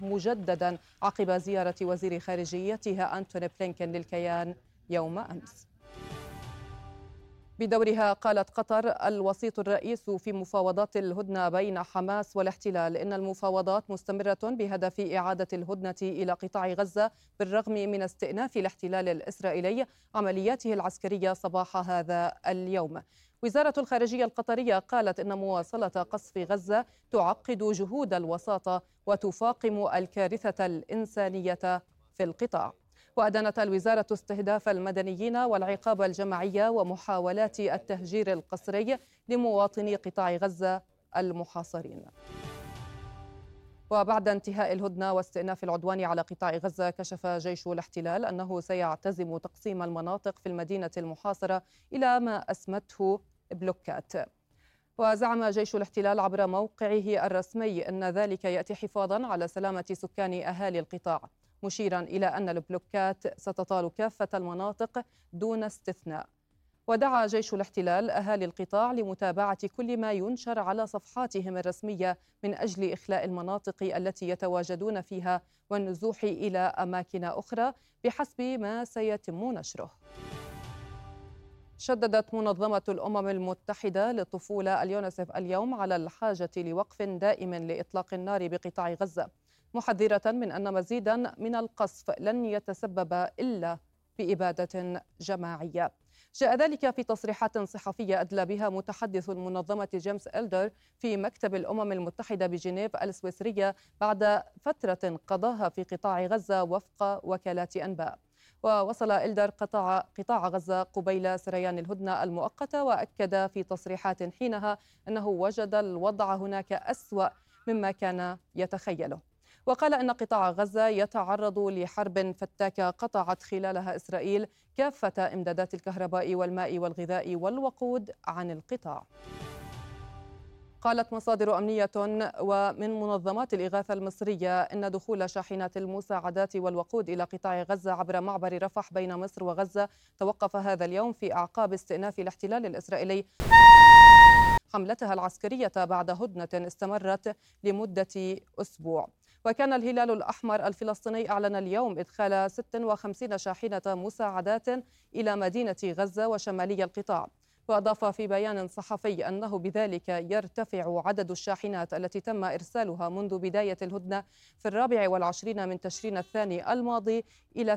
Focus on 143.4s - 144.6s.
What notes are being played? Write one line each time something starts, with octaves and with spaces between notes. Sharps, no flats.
A#5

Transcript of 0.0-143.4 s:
مجددا عقب زيارة وزير خارجيتها أنتوني بلينكن للكيان يوم أمس. بدورها قالت قطر الوسيط الرئيس في مفاوضات الهدنة بين حماس والاحتلال إن المفاوضات مستمرة بهدف إعادة الهدنة إلى قطاع غزة بالرغم من استئناف الاحتلال الإسرائيلي عملياته العسكرية صباح هذا اليوم. وزارة الخارجية القطرية قالت إن مواصلة قصف غزة تعقد جهود الوساطة وتفاقم الكارثة الإنسانية في القطاع. وأدانت الوزارة استهداف المدنيين والعقاب الجماعي ومحاولات التهجير القسري لمواطني قطاع غزة المحاصرين. وبعد انتهاء الهدنة واستئناف العدوان على قطاع غزة كشف جيش الاحتلال أنه سيعتزم تقسيم المناطق في المدينة المحاصرة إلى ما أسمته بلوكات. وزعم جيش الاحتلال عبر موقعه الرسمي أن ذلك يأتي حفاظا على سلامة سكان أهالي القطاع. مشيرا إلى أن البلوكات ستطال كافة المناطق دون استثناء. ودعا جيش الاحتلال أهالي القطاع لمتابعة كل ما ينشر على صفحاتهم الرسمية من أجل إخلاء المناطق التي يتواجدون فيها والنزوح إلى أماكن أخرى بحسب ما سيتم نشره. شددت منظمة الأمم المتحدة للطفولة اليونسف اليوم على الحاجة لوقف دائم لإطلاق النار بقطاع غزة. محذرة من أن مزيدا من القصف لن يتسبب إلا بإبادة جماعية. جاء ذلك في تصريحات صحفية أدلى بها متحدث المنظمة جيمس إلدر في مكتب الأمم المتحدة بجنيف السويسرية بعد فترة قضاها في قطاع غزة وفق وكالات أنباء. ووصل إلدر قطاع, قطاع غزة قبيل سريان الهدنة المؤقتة وأكد في تصريحات حينها أنه وجد الوضع هناك أسوأ مما كان يتخيله. وقال إن قطاع غزة يتعرض لحرب فتاكه قطعت خلالها إسرائيل كافة إمدادات الكهرباء والماء والغذاء والوقود عن القطاع. قالت مصادر أمنية ومن منظمات الإغاثة المصرية إن دخول شاحنات المساعدات والوقود إلى قطاع غزة عبر معبر رفح بين مصر وغزة توقف هذا اليوم في أعقاب استئناف الاحتلال الإسرائيلي